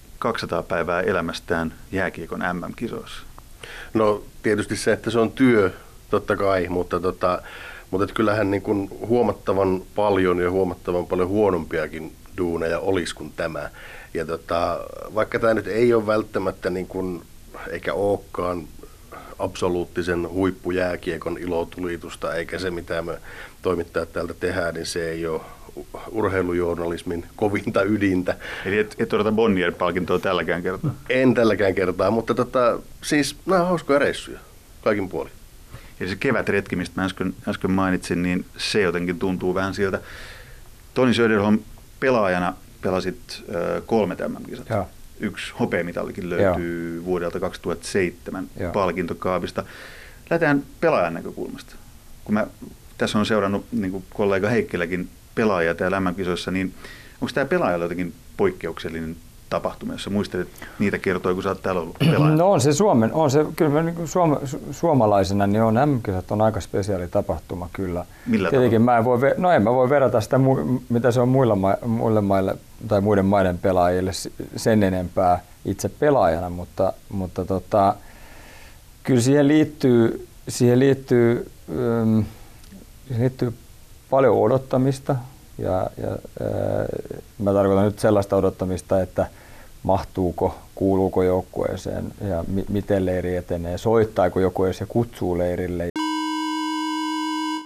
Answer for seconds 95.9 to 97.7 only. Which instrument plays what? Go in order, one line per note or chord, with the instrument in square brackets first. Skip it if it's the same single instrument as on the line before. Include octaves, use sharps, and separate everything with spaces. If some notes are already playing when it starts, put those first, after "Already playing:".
[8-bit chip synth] D#4 B5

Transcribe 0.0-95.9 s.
200 päivää elämästään jääkiekon MM-kisoissa? No tietysti se, että se on työ, totta kai, mutta, tota, mutta että kyllähän niin kuin huomattavan paljon ja huomattavan paljon huonompiakin duuneja olisi kuin tämä. Ja tota, vaikka tämä nyt ei ole välttämättä niin kuin, eikä olekaan absoluuttisen huippujääkiekon ilotulitusta, eikä se mitä me toimittajat täältä tehdään, niin se ei ole urheilujournalismin kovinta ydintä. Eli et, et odota Bonnier-palkintoa tälläkään kertaa? En tälläkään kertaa, mutta tota, siis nämä on hauskoja reissuja kaikin puolin. Ja se kevätretki, mistä mä äsken, äsken mainitsin, niin se jotenkin tuntuu vähän sieltä. Toni Söderholm pelaajana pelasit äh, kolme tämän kisat. Ja. Yksi hopeamitallikin löytyy ja. vuodelta 2007 ja. palkintokaapista. Lähdetään pelaajan näkökulmasta. Kun mä tässä on seurannut niin kuin kollega Heikkiläkin pelaajia täällä MM-kisoissa, niin onko tämä pelaajalle jotenkin poikkeuksellinen tapahtuma, jos muistelet niitä kertoja, kun sä oot täällä ollut pelaajana? No on se Suomen, on se, kyllä niin suoma, suomalaisena niin on mm on aika spesiaali tapahtuma kyllä. Millä Tietenkin mä en voi, no en mä voi verrata sitä, mitä se on muilla, muille maille tai muiden maiden pelaajille sen enempää itse pelaajana, mutta, mutta tota, kyllä siihen liittyy, siihen liittyy, ähm, siihen liittyy paljon odottamista, ja, ja ää, mä tarkoitan nyt sellaista odottamista, että mahtuuko, kuuluuko joukkueeseen ja mi- miten leiri etenee, soittaako joku edes ja kutsuu leirille.